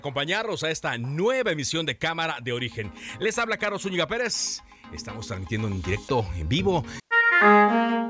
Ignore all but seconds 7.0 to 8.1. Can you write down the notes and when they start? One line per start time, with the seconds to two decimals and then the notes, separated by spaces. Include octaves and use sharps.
7.12 A#4
7.22 A#4
7.31 F4
7.41 G#3 G#4
7.70 A#3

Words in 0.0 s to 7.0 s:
acompañarnos a esta nueva emisión de Cámara de Origen. Les habla Carlos Zúñiga Pérez. Estamos transmitiendo en directo, en vivo,